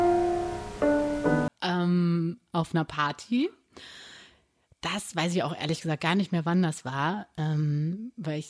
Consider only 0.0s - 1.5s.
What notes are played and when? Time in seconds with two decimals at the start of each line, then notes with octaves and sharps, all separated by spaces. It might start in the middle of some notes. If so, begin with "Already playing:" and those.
Already playing: G#2 F4
0.82 D4
1.24 D#3 B3 D4